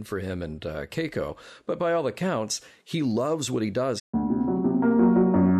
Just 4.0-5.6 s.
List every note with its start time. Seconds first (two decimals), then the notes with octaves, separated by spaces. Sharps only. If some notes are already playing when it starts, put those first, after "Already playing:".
4.13 D2
4.30 C3
4.48 F#3
4.64 C3
4.82 A#3
4.99 F#3
5.16 F#3
5.34 F#2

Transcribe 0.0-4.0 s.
for him and uh, Keiko, but by all accounts, he loves what he does.